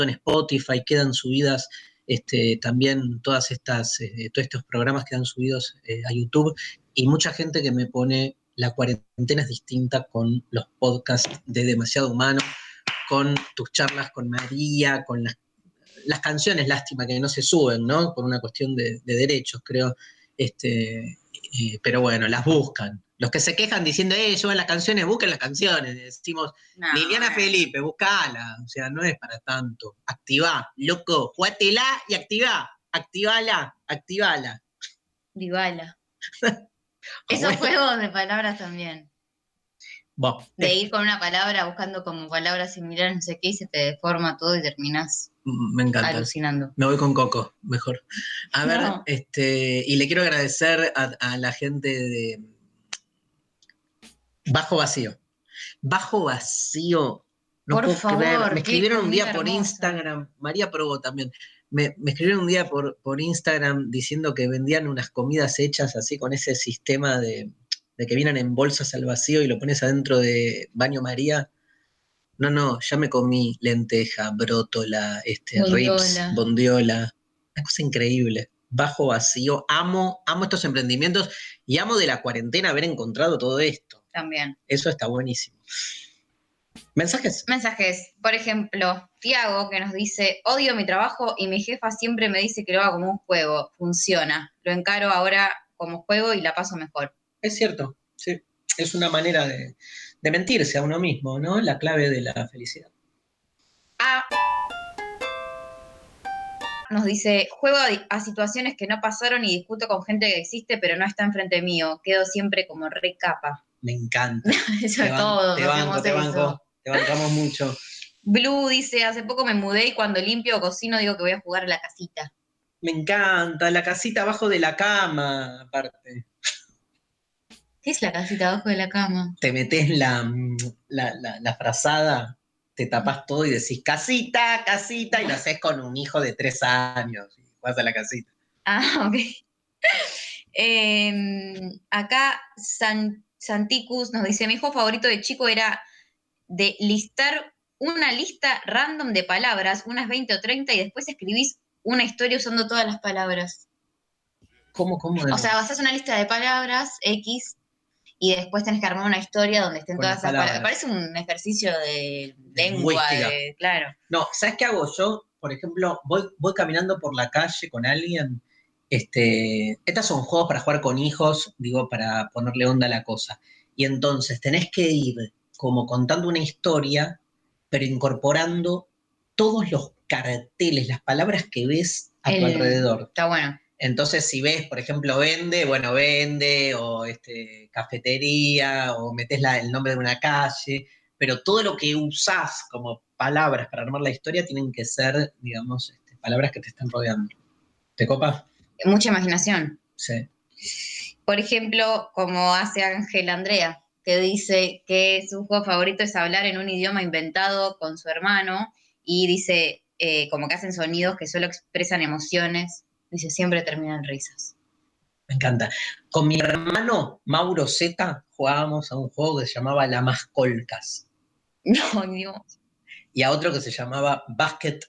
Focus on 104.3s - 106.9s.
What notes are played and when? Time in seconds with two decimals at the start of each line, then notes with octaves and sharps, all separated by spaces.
104.31 D5 G#5 A5 B5
104.70 F5
104.98 G#4
105.21 C5 E5 D6
106.25 G5
106.61 D5 A#5